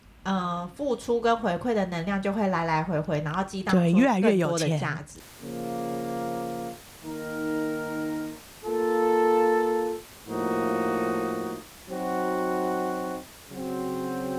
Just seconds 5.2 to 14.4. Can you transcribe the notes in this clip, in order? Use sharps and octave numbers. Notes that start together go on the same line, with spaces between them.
C#3 F3 A#3
D#3 A#3 D#4 A#4
A#3 F4 A4
A2 F3 A#3 D#4 F#4
F#3 C4 D#4 F#4
C#3 F#3 C4 F#4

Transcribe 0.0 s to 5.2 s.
呃，付出跟回馈的能量就会来来回回，然后激荡出越来越多的价值。